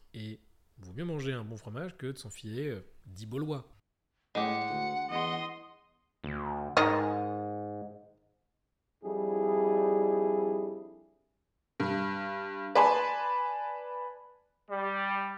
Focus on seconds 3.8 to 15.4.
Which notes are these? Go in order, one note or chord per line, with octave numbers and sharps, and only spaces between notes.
A2 G#3 G4 F#5
D2
E2 D#5 C6
D2
G#2 D#3 D#5
F2 G3 D4 E4 G#4 A4
G2
B4 D5 G#5 A5 C6
G3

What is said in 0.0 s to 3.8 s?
Et il vaut mieux manger un bon fromage que de s'enfiler euh, 10 Baulois.